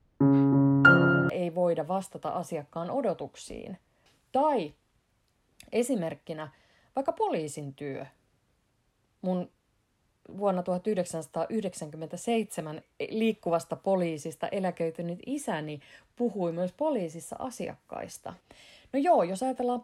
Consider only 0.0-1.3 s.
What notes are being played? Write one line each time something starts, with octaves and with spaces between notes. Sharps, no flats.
C#3
C#3
F3 F6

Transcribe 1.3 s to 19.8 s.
ei voida vastata asiakkaan odotuksiin. Tai esimerkkinä vaikka poliisin työ. Mun vuonna 1997 liikkuvasta poliisista eläköitynyt isäni puhui myös poliisissa asiakkaista. No joo, jos ajatellaan